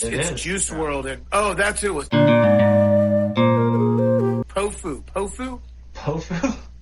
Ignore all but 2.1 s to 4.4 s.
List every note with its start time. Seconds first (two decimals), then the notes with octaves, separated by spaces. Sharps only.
2.12 A#2 D3 D5
2.28 A#2
2.44 G#2
2.59 G#2
3.37 A#2 C5
3.57 A#4
3.73 A#4
3.79 G#4
3.99 C5
4.20 G4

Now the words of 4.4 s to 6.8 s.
Pofu, Pofu, Pofu?